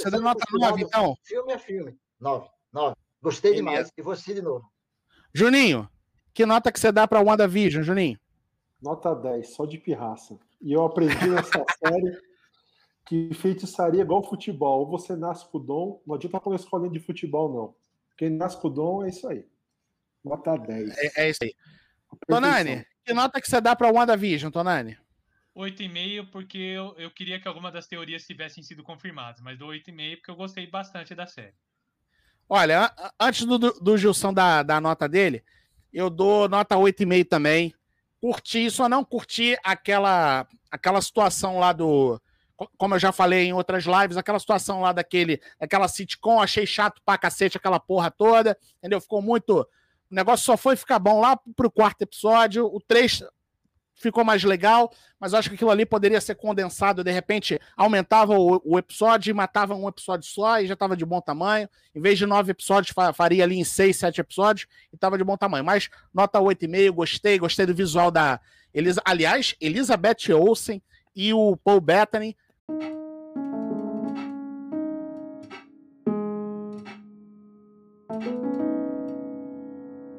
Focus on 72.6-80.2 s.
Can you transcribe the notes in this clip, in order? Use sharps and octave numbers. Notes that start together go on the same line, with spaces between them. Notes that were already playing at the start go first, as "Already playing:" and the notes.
D#4
C#4
A3
G#3
A3
C#4
D#4
G#3
A3
B3
C#4
D#4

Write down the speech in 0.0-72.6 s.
Você dá nota 9, então? Filme é filme. 9, 9. Gostei demais, e vou assistir de novo. Juninho, que nota que você dá para WandaVision, Juninho? Nota 10, só de pirraça. E eu aprendi nessa série que feitiçaria é igual futebol. Ou você nasce com o dom, não adianta com a escolinha de futebol, não. Quem nasce com o dom é isso aí. Nota 10. É, é isso aí. Tonani, que nota que você dá para o WandaVision, Tonani? 8,5 porque eu, eu queria que alguma das teorias tivessem sido confirmadas, mas dou 8,5 porque eu gostei bastante da série. Olha, antes do, do Gilson dar, da nota dele, eu dou nota 8,5 também. Curti, só não curti aquela, aquela situação lá do, como eu já falei em outras lives, aquela situação lá daquele, daquela sitcom, achei chato pra cacete aquela porra toda, entendeu? Ficou muito. O negócio só foi ficar bom lá pro quarto episódio, o 3 ficou mais legal, mas acho que aquilo ali poderia ser condensado, de repente aumentava o, o episódio e matava um episódio só e já tava de bom tamanho. Em vez de nove episódios, faria ali em seis, sete episódios e tava de bom tamanho. Mas nota 8,5, gostei, gostei do visual da. Elisa... Aliás, Elizabeth Olsen e o Paul Bettany